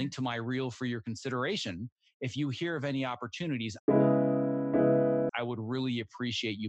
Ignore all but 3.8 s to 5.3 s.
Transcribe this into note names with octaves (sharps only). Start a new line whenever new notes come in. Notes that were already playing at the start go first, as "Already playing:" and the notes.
C#3 G#3 B3 E4
C#3 G#3 B3 E4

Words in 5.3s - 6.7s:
I would really appreciate you